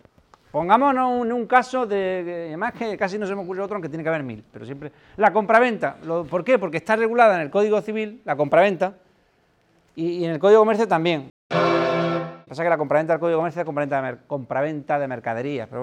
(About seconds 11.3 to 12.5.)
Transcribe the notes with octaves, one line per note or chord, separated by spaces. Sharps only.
E2 C3